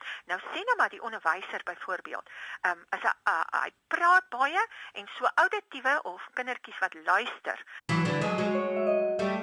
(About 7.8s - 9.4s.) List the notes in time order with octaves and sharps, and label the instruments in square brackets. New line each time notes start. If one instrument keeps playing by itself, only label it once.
[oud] E3 F#3
D3 E3
[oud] F#3 G#3 [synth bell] D#5
[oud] F#3 G#3
[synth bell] C#5
E5
D#5
[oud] G3 A3 [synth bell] E5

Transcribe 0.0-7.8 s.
Nou sien nou maar die onderwyser byvoorbeeld, ehm um, as hy uh, hy praat baie en so auditiewe of kindertjies wat luister,